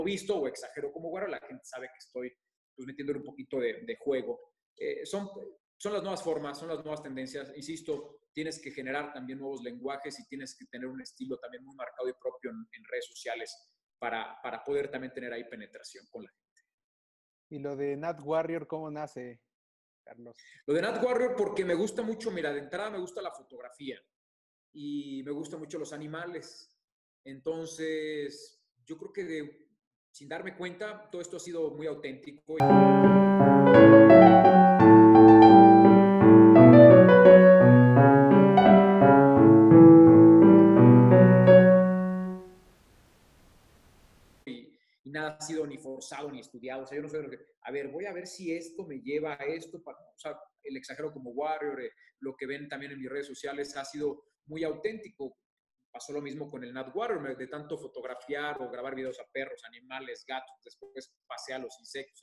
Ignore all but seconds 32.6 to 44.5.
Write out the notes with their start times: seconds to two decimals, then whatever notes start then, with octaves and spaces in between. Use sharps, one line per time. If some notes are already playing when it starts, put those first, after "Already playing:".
Already playing: C#3 G5
32.70 G3
33.04 G3
33.40 C#3
33.66 B4
33.74 A2 C#5
33.92 C#5
34.09 F#3 E5
34.22 G5
34.26 F#5
34.44 F#3 G5
34.79 A2 A5
35.15 A2 G5
35.28 A5
35.42 G5
35.49 G3
35.85 G3
36.21 A2
36.55 B2 E5
36.73 D5
36.90 F#3 C#5
37.08 B4
37.25 F#3 C#5
37.60 B2
37.96 C#3
38.31 G3
38.57 F#5
38.65 G3 E5
39.01 C#3
39.36 A2
39.71 E3
40.07 A2
40.42 G3
40.76 B2
41.11 F#3
41.47 F#3 C#5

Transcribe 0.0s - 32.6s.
visto o exagero como Warrior, la gente sabe que estoy pues, metiéndole un poquito de, de juego. Eh, son, son las nuevas formas, son las nuevas tendencias, insisto, tienes que generar también nuevos lenguajes y tienes que tener un estilo también muy marcado y propio en, redes sociales para, para, poder también tener ahí penetración con la gente. ¿Y lo de Nat Warrior cómo nace, Carlos? Lo de Nat Warrior porque me gusta mucho, mira, de entrada me gusta la fotografía y me gustan mucho los animales. Entonces, yo creo que sin darme cuenta, todo esto ha sido muy auténtico